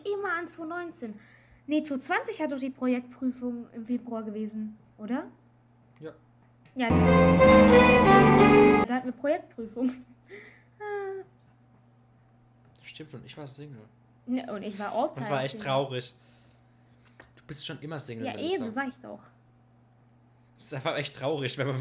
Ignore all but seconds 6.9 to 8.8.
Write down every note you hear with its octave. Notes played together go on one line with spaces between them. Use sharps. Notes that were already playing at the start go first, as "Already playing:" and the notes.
Already playing: F2 D#3 B3
C5
D#2 D#3 G#3 B3 C5
B4
D2 D3 G3 B3 G4
G#4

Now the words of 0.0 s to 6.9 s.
immer an 2019. Nee, 2020 hat doch die Projektprüfung im Februar gewesen, oder? Ja,